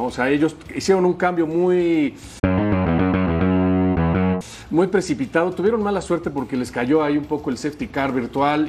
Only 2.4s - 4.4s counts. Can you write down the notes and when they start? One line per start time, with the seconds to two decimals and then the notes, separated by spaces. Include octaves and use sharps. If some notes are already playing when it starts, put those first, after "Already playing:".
2.44 F#2
2.58 G#2
2.72 F#2
2.86 E2
2.99 F#2
3.14 F#2
3.28 E2
3.41 F#2
3.97 E2
4.15 F#2